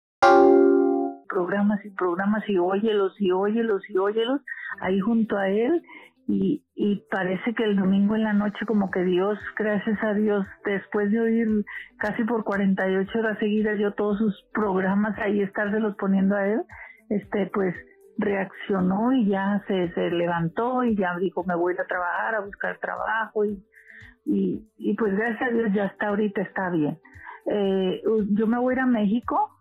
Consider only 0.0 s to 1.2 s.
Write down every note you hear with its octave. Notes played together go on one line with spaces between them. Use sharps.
C#4 F4 G4 F5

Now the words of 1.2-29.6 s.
programas y programas y óyelos y óyelos y óyelos ahí junto a él y, y parece que el domingo en la noche como que Dios, gracias a Dios, después de oír casi por 48 horas seguidas yo todos sus programas ahí estárselos poniendo a él, este pues reaccionó y ya se, se levantó y ya dijo me voy a trabajar, a buscar trabajo y, y, y pues gracias a Dios ya está ahorita está bien. Eh, yo me voy a ir a México,